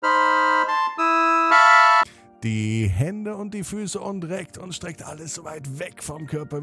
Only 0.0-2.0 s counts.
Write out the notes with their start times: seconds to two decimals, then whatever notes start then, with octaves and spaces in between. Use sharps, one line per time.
0.03 D#4 C5 B5 F6
0.68 A5 C6
0.98 E4 D#6 E6
1.51 E5 F5 A5 B5 C#6 F6